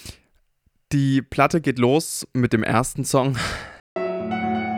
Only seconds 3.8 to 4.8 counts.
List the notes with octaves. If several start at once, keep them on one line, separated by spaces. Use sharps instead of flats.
F#3 E5
A2
F#5
A2
F#5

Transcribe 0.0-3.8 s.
Die Platte geht los mit dem ersten Song.